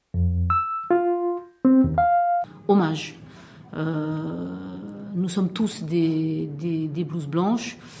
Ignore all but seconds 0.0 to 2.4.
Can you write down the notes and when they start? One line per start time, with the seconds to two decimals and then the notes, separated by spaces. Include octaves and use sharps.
0.14 F2
0.50 E6
0.91 F4
1.65 C4
1.84 D#2
1.98 F5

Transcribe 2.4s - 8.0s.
hommage. Nous sommes tous des, des, des blouses blanches.